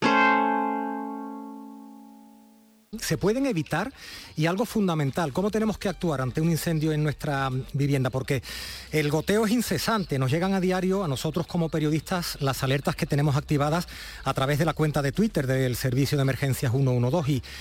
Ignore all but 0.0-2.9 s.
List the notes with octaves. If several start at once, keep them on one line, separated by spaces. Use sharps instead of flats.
A3 C#4 C5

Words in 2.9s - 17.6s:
¿Se pueden evitar? Y algo fundamental, ¿cómo tenemos que actuar ante un incendio en nuestra vivienda? Porque el goteo es incesante, nos llegan a diario a nosotros como periodistas las alertas que tenemos activadas a través de la cuenta de Twitter del Servicio de Emergencias 112 y,